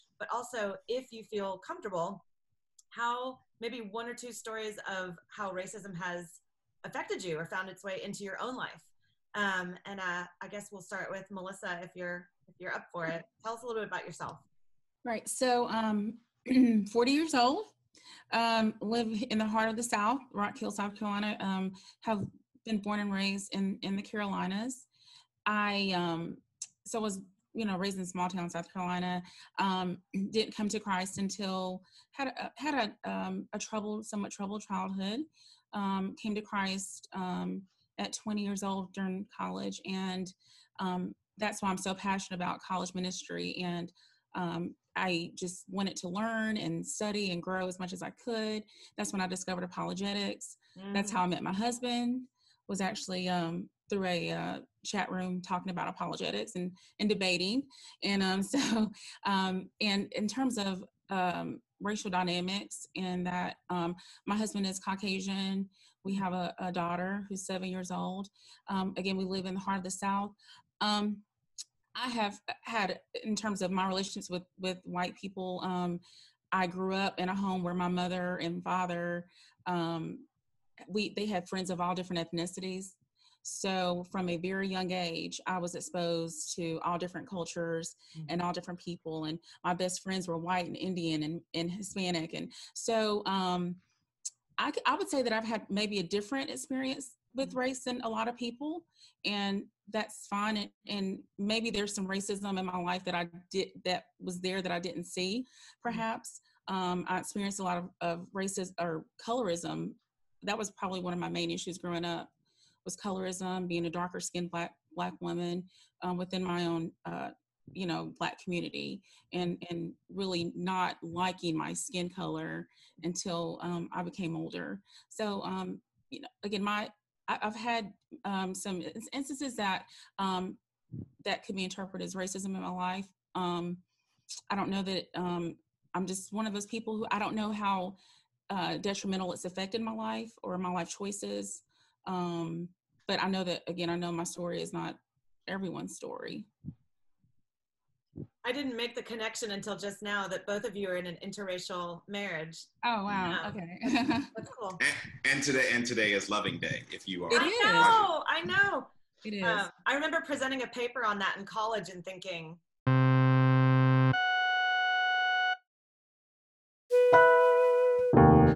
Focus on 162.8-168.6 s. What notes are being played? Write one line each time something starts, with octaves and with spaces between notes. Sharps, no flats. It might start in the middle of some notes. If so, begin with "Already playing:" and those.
C3
F#5
B4
E5 B5 F#6
F1 D#2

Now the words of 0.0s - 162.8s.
but also if you feel comfortable, how maybe one or two stories of how racism has affected you or found its way into your own life. Um, and uh, I guess we'll start with Melissa if you're if you're up for it. Tell us a little bit about yourself. Right. So, um, 40 years old, um, live in the heart of the South, Rock Hill, South Carolina. Um, have been born and raised in in the Carolinas. I um, so was you know raised in small town South Carolina. Um, didn't come to Christ until had a, had a um, a troubled, somewhat troubled childhood. Um, came to Christ um, at 20 years old during college and um, that's why i'm so passionate about college ministry and um, i just wanted to learn and study and grow as much as i could that's when i discovered apologetics mm-hmm. that's how i met my husband was actually um, through a uh, chat room talking about apologetics and and debating, and um, so um, and in terms of um, racial dynamics, and that um, my husband is Caucasian. We have a, a daughter who's seven years old. Um, again, we live in the heart of the South. Um, I have had, in terms of my relationships with with white people, um, I grew up in a home where my mother and father, um, we they had friends of all different ethnicities. So from a very young age, I was exposed to all different cultures mm-hmm. and all different people. And my best friends were white and Indian and, and Hispanic. And so um, I, I would say that I've had maybe a different experience with race than a lot of people. And that's fine. And, and maybe there's some racism in my life that I did that was there that I didn't see, mm-hmm. perhaps. Um, I experienced a lot of, of racism or colorism. That was probably one of my main issues growing up was colorism, being a darker skinned black black woman um, within my own uh, you know black community and and really not liking my skin color until um, i became older so um, you know again my I, have had um, some instances that um, that could be interpreted as racism in my life um, i don't know that um, i'm just one of those people who i don't know how uh, detrimental it's affected my life or my life choices um, but I know that again, I know my story is not everyone's story. I didn't make the connection until just now that both of you are in an interracial marriage. Oh wow! Okay, that's cool. And, and, today, and today is Loving Day. If you are, it I is. know, I know. It is. Um, I remember presenting a paper on that in college and thinking,